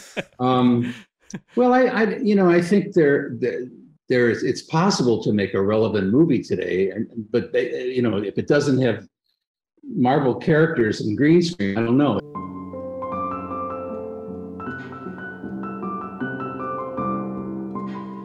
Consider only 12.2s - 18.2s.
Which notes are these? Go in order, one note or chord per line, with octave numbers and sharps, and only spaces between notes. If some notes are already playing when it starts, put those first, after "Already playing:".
Already playing: D3
F#2 C6
C4
C6
F#2 D6
E6
C4 D6
E6
A3
F#2
E6
C3 F#6
E6
F#3
F#6
C2
E6
F#3 D6
E6
C3 F#6
E6
C4 D6
C6
C2 D6
C2
C2 C6
B5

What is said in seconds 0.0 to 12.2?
um, well, I, I, you know, I think there, there, there is, it's possible to make a relevant movie today, and, but they, you know, if it doesn't have Marvel characters and green screen, I don't know.